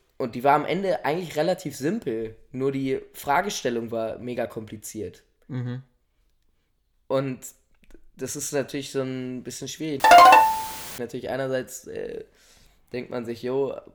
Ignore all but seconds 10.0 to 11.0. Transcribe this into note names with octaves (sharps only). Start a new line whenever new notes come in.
A5
F5
C6
F#5
A5